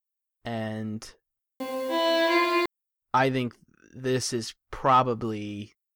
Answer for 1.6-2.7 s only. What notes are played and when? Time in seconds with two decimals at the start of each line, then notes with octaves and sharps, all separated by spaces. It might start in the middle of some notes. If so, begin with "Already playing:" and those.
Already playing: C4
1.90 E4
2.29 F4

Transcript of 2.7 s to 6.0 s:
I think this is probably